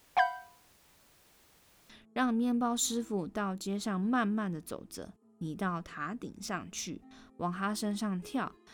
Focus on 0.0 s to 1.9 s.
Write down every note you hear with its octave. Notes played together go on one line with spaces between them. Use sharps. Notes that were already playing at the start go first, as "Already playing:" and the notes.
F5 F#5 B5 G6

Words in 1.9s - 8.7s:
让面包师傅到街上慢慢的走着，你到塔顶上去，往他身上跳，